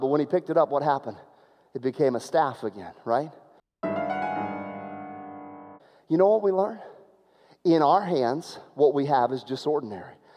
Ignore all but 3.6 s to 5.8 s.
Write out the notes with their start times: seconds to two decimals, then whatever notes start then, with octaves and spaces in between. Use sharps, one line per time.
3.83 G2 D#3 G#3 E5
3.96 F5
4.10 F#5
4.22 G#5
4.36 G2 D#3 G#3